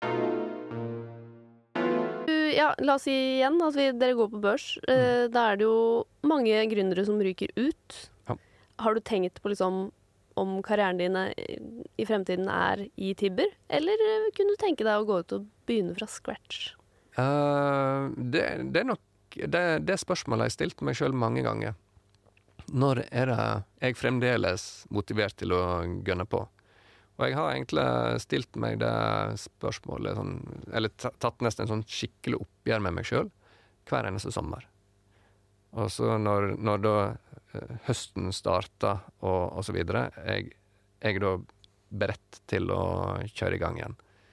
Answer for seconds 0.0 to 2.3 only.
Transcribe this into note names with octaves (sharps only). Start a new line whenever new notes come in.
B2 A3 D#4 F4
A#2
E3 F#3 A3 B3 F4